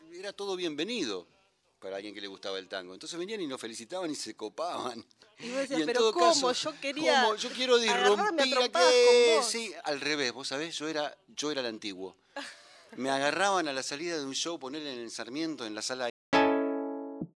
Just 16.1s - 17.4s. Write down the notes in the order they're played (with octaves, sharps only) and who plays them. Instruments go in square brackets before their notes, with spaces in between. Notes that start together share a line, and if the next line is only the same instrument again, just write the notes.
[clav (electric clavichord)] C#4 E4 A4 D#5 G#5 A5